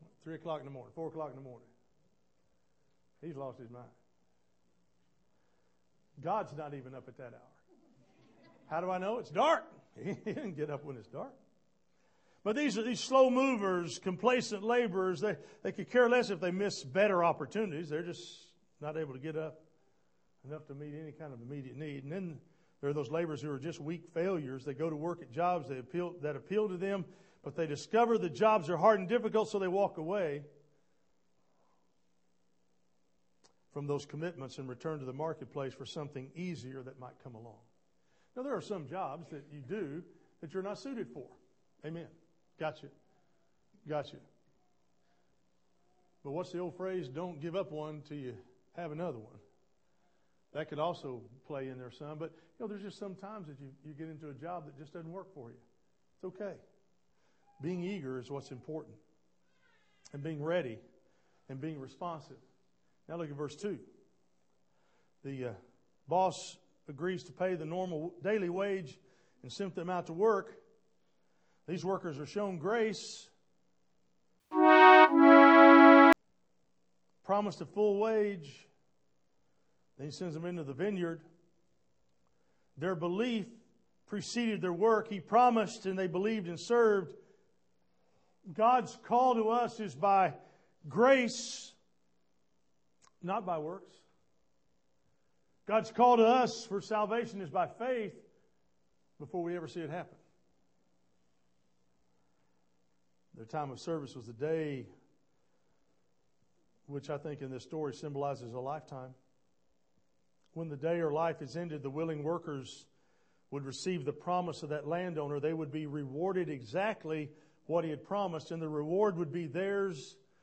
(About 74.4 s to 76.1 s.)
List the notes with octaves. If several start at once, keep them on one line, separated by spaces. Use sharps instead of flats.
D#4 F#4
C#4 E4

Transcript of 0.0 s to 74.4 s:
3 o'clock in the morning, 4 o'clock in the morning. He's lost his mind. God's not even up at that hour. How do I know? It's dark. He didn't get up when it's dark. But these are these slow movers, complacent laborers. They, they could care less if they miss better opportunities. They're just not able to get up enough to meet any kind of immediate need. And then there are those laborers who are just weak failures. They go to work at jobs that appeal, that appeal to them, but they discover the jobs are hard and difficult, so they walk away. from those commitments and return to the marketplace for something easier that might come along. Now, there are some jobs that you do that you're not suited for. Amen. Gotcha. Gotcha. But what's the old phrase? Don't give up one till you have another one. That could also play in there some. But, you know, there's just some times that you, you get into a job that just doesn't work for you. It's okay. Being eager is what's important. And being ready and being responsive. Now look at verse 2. The uh, boss agrees to pay the normal daily wage and send them out to work. These workers are shown grace,